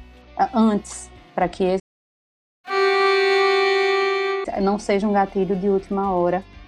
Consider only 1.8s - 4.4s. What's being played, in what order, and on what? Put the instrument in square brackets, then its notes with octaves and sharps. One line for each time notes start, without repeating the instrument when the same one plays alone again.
[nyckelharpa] F#4 G4